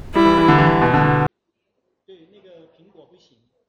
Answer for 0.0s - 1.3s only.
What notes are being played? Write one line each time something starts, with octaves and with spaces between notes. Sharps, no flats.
G3 E4
E3
E3
D3
E3
D3
B2
D3
B2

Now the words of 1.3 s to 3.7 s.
对，那个苹果不行，